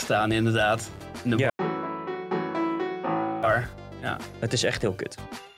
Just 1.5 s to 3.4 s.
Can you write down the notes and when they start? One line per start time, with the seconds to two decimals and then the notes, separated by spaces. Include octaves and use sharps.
1.59 F#2 E3 A3 F#4
1.83 E4
2.07 F#4
2.31 F#2 E3 A3 F#4
2.55 E4
2.80 F#4
3.04 A1 A2 E3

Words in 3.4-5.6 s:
bar. Ja. Het is echt heel kut.